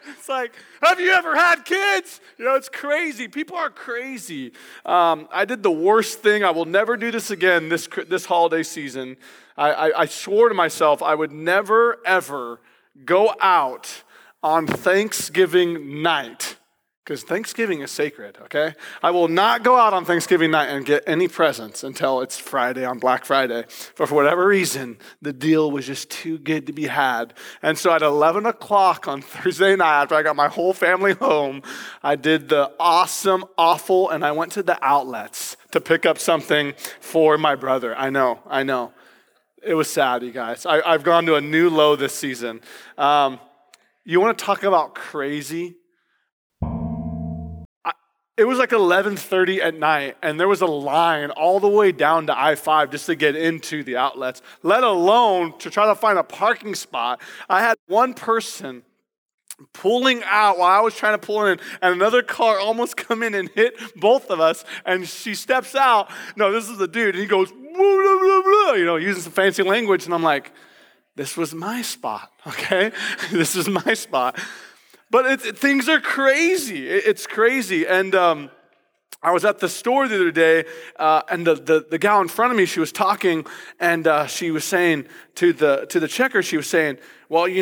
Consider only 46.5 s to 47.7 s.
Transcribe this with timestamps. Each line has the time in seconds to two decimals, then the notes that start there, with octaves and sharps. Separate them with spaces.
46.62 E2 A3 A#3